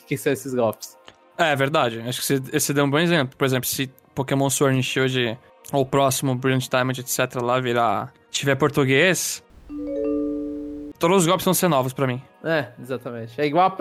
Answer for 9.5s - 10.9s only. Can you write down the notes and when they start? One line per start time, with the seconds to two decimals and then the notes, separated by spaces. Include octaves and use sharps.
9.69 D4
9.78 B4
9.87 C#5
9.96 A4
10.05 D4